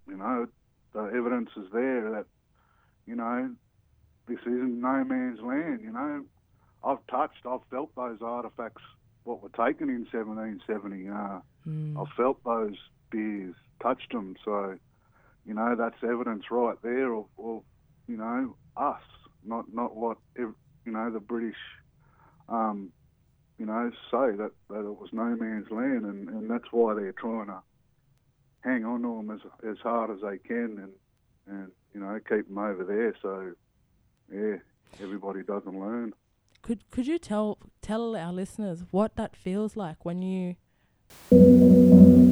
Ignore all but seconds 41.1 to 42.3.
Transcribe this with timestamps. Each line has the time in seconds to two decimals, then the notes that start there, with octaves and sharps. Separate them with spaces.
41.32 F#2 B3
41.62 F#2
41.92 F#2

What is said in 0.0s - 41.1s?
You know, the evidence is there that, you know, this isn't no man's land. You know, I've touched, I've felt those artifacts what were taken in 1770. Uh, I've felt those beers, touched them. So, you know, that's evidence right there of, of you know, us, not not what ev- you know the British, um, you know, say that, that it was no man's land, and, and that's why they're trying to hang on to them as as hard as they can, and and you know keep them over there. So, yeah, everybody doesn't learn. Could could you tell tell our listeners what that feels like when you